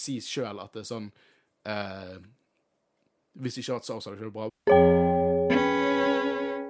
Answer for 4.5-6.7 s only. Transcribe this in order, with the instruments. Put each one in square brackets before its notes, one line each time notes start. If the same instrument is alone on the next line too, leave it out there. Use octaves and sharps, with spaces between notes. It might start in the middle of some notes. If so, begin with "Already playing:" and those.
[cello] F2 [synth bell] G#4 C#5 G5
[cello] C#4 B4